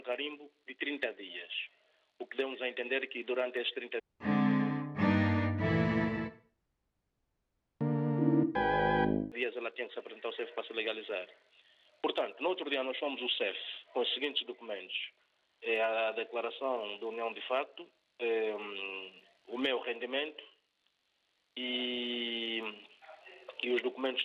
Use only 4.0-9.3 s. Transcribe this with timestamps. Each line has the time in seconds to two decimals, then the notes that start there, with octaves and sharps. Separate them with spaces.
4.21 D3 G#3 C4
4.97 G2 G3 A#3 D4 D#4
5.60 D2 A#2 E3 E4 A4
7.81 D3 A#3
8.18 C#4 D#4 E4
8.55 G#1 B4 G5 G#5